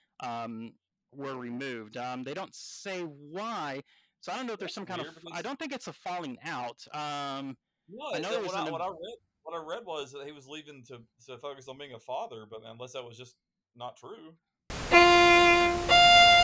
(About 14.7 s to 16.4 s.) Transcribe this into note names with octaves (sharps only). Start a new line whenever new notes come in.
F4
F5